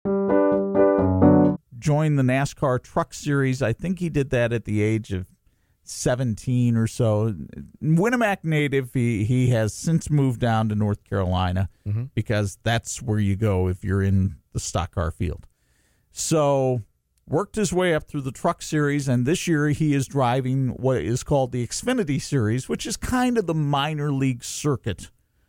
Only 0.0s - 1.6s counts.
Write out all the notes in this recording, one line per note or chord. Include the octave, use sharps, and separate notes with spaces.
G3
D4 G4 B4 D5
G3
D4 G4 B4 D5
F#2
D3 F#3 B3 D4